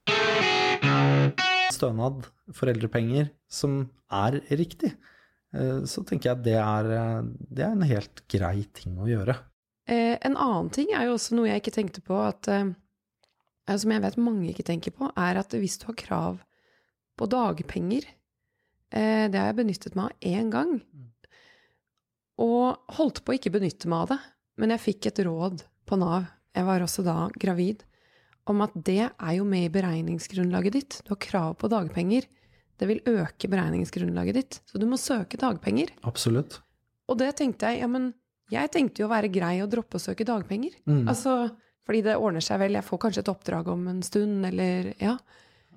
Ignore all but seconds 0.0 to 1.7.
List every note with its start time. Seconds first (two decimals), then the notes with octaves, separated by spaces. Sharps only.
0.09 G#3 A3
0.41 F#4 G#4
0.83 C#2
1.39 F#4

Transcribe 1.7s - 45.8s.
stønad, foreldrepenger, som er riktig, eh, så tenker jeg det eh, det er en helt grei ting å gjøre. Eh, en annen ting er jo også noe jeg ikke tenkte på, at, eh, eh, som jeg vet mange ikke tenker på, er at hvis du har krav på dagpenger eh, Det har jeg benyttet meg av én gang. Og holdt på å ikke benytte meg av det, men jeg fikk et råd på Nav, jeg var også da gravid, om at det er jo med i beregningsgrunnlaget ditt. Du har krav på dagpenger. Det vil øke beregningsgrunnlaget ditt, så du må søke dagpenger. Absolutt. Og det tenkte jeg, ja, men jeg tenkte jo å være grei og droppe å søke dagpenger. Mm. Altså, fordi det ordner seg vel, jeg får kanskje et oppdrag om en stund, eller ja.